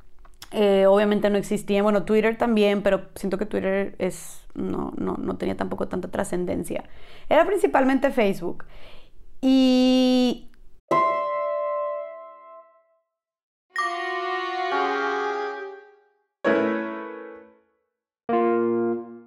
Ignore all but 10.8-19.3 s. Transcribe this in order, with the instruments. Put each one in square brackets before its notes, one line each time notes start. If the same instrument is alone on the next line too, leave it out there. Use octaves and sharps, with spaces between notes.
[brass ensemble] D5 [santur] E5 C6
[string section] F4 F#4 [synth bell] D6 A#6
[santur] C#4 [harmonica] G4 G#4
[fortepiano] A3 C#4 E4 A#4 B4 C#5
[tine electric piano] A#3 F4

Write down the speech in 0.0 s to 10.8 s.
Eh, obviamente no existía, bueno, Twitter también, pero siento que Twitter es, no, no, no tenía tampoco tanta trascendencia. Era principalmente Facebook. Y